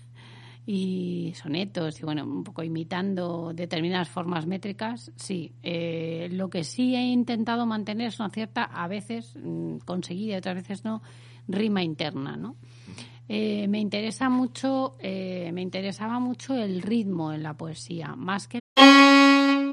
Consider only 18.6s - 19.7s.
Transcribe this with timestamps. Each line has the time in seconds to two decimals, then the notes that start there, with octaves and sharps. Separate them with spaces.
18.77 C#4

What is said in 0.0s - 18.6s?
y, sonetos, y bueno, un poco imitando determinadas formas métricas. Sí, eh, lo que sí he intentado mantener es una cierta, a veces mm, conseguida otras veces no, rima interna, ¿no? Eh, me interesa mucho, eh, me interesaba mucho el ritmo en la poesía, más que